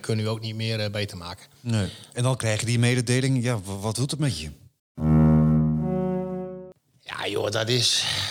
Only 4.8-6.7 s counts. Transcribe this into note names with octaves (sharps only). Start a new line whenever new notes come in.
D#2
F#3